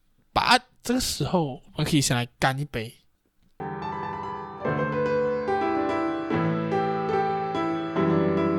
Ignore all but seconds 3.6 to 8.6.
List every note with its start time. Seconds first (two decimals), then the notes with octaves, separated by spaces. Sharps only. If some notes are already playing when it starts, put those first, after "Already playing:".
Already playing: E2 D3 G3 G4 A4
3.82 A5
3.92 B5
4.03 A5
4.13 B5
4.23 B5
4.60 D5
4.65 D2 D3 A3 C5
4.79 C5
4.92 B4
5.06 B4
5.48 G4
5.61 E4
5.75 D4
5.89 E4
6.30 A2 E3 A3 E4
6.72 G4
7.09 A4
7.13 G4
7.55 E4
7.96 F#2 E3 G3 E4
8.10 D4
8.37 E4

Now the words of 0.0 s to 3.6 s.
把这个时候，我们可以先来干一杯，